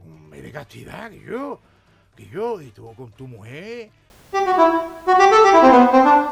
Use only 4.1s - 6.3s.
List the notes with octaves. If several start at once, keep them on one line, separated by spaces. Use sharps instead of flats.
G4
F#4
E4
F#4
G4
A4
G4
E4
C4
B3
C4
D4